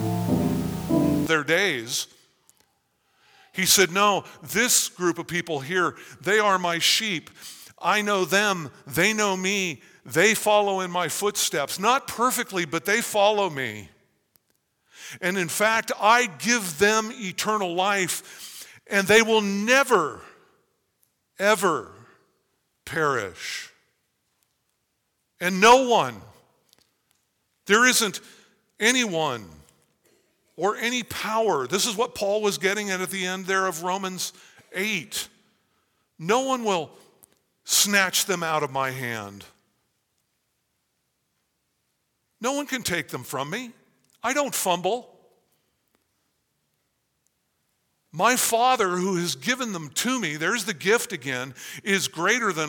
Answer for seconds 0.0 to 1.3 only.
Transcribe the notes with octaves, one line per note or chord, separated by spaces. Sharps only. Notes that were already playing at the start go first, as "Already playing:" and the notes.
Already playing: A2 F3 A3 E4 F5
E2 C3 G3
F2 D3 G3 B3 E4 E5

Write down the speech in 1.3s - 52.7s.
their days. He said, No, this group of people here, they are my sheep. I know them, they know me, they follow in my footsteps. Not perfectly, but they follow me. And in fact, I give them eternal life and they will never, ever perish. And no one, there isn't anyone or any power. This is what Paul was getting at at the end there of Romans 8. No one will snatch them out of my hand. No one can take them from me. I don't fumble. My Father, who has given them to me, there's the gift again, is greater than